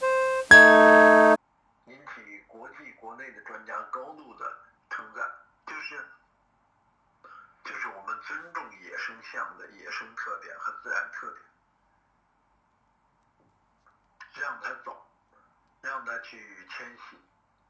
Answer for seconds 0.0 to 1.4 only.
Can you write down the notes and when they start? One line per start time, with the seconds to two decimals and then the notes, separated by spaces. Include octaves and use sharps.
0.02 C5
0.51 A3 D#4 G#6